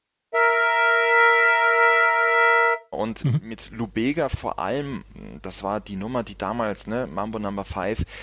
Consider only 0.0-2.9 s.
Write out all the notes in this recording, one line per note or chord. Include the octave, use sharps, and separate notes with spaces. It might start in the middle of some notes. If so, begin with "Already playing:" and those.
A#4 E5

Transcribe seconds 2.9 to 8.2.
Und mhm. mit Lubega vor allem, das war die Nummer, die damals, ne, Mambo Number 5,